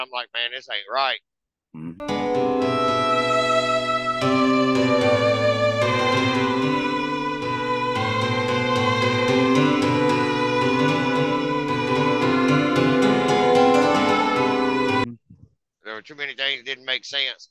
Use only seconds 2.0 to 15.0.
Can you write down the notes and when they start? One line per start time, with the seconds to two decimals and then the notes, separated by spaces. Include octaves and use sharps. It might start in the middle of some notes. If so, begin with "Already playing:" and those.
Already playing: D4
2.08 G#3 B3
2.34 C3
2.61 B2 E5
2.88 B2
4.21 C3 D5
4.75 B2 D5
5.01 A2
5.81 B2 C5
5.99 A2
6.12 C3
6.17 B2
6.35 C3 B4
6.62 D3
7.42 B2 B4
7.95 A2 C5
8.21 B2
8.48 B2 C5
8.76 A2
9.02 B2
9.28 C3
9.55 D3 B4
9.82 B2
10.09 B2
10.61 C3
10.79 D3
10.88 C3 E3
11.15 D3
11.68 B2 B4
11.87 C3
11.95 D3
12.21 C3 E3 F4
12.48 D3
12.75 C3 E3 F4
13.02 G#3 B3
13.28 G#3 B3
13.55 C4 E4
13.74 D4
13.82 C4 E4 A4
13.95 G#3 B3
14.08 G#3 B3
14.36 C3 B4
14.88 A2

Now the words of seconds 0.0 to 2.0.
I'm like, man, this ain't right.